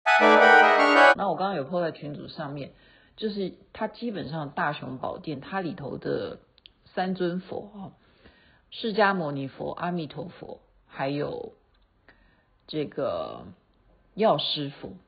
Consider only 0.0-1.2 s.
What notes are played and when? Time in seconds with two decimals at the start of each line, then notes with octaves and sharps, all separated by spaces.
0.07 E5 F#5 G#5 A5 D#6
0.21 A3 D#4 B4 D5 E5 D6
0.41 A#4 F#5 G5 B5
0.62 G#4 D#5 E5
0.79 D4 C#6 F6
0.95 E4 C#5 D5 F#5 G#5 G6